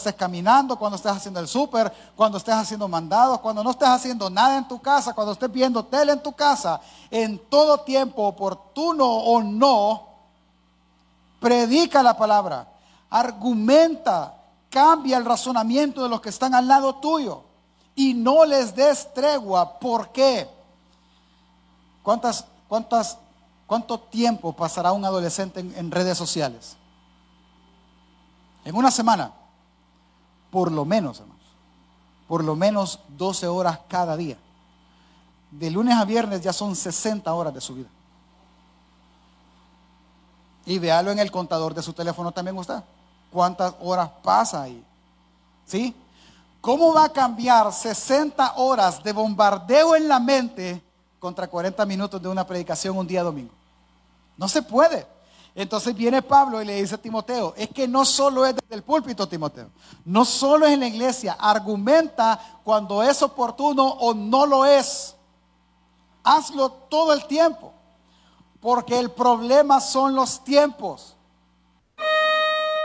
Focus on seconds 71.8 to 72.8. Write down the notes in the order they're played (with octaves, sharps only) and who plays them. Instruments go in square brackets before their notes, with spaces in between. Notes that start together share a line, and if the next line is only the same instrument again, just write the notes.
[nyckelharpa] D#5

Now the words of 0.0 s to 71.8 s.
estés caminando, cuando estés haciendo el súper, cuando estés haciendo mandados, cuando no estés haciendo nada en tu casa, cuando estés viendo tele en tu casa, en todo tiempo, oportuno o no, predica la palabra, Argumenta, cambia el razonamiento de los que están al lado tuyo y no les des tregua. ¿Por qué? ¿Cuántas, cuántas, ¿Cuánto tiempo pasará un adolescente en, redes sociales? En una semana. Por lo menos, hermanos. Por lo menos 12 horas cada día. De lunes a viernes ya son 60 horas de su vida. Y véalo en el contador de su teléfono también usted. ¿Cuántas horas pasa ahí? ¿Sí? ¿Cómo va a cambiar 60 horas de bombardeo en la mente contra 40 minutos de una predicación un día domingo? No se puede. Entonces viene Pablo y le dice a Timoteo, es que no solo es desde el púlpito, Timoteo, no solo es en la iglesia, argumenta cuando es oportuno o no lo es. Hazlo todo el tiempo, porque el problema son los tiempos.